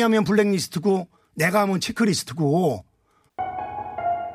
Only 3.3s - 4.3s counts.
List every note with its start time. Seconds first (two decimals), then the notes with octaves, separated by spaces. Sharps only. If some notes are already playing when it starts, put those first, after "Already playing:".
3.39 F#5
3.58 G#5
3.78 G#5
3.98 F5